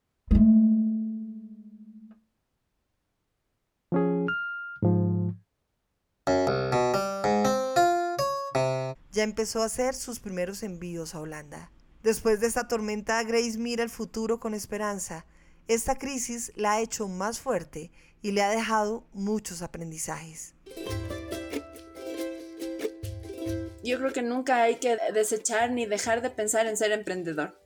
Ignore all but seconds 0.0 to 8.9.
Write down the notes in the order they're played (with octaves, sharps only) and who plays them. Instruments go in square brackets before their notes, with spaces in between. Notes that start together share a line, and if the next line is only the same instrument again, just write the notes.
[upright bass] G#3 A3
[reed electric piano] F3 C#4 G#4
F6
G#2 F3
[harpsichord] F#2
C2
B2
G3
G#2
C4
F4
C#5
C3